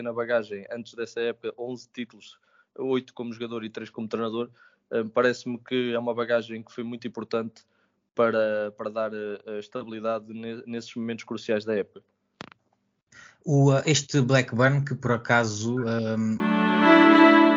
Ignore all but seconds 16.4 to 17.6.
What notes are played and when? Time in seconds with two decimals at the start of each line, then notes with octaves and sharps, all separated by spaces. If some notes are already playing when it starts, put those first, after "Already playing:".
Already playing: F#3 A3 D4
16.82 E4
17.13 E4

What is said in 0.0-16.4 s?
na bagagem antes dessa época 11 títulos, 8 como jogador e 3 como treinador, eh, parece-me que é uma bagagem que foi muito importante para, para dar uh, estabilidade nesses momentos cruciais da época. O, uh, este Blackburn, que por acaso um,